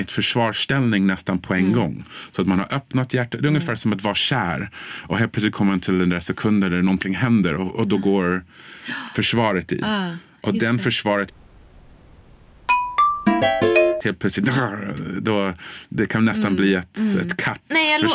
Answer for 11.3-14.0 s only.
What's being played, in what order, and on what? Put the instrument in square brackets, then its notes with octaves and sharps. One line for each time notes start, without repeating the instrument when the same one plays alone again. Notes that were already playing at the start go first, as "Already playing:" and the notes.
[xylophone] B5 D#7
D6
[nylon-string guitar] A#3 E4
C#5 E5 G5
F4 A4 C#5
[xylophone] D#5 D#7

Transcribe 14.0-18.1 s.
helt plötsligt, då, det kan nästan bli ett, ett katt. Nej, jag,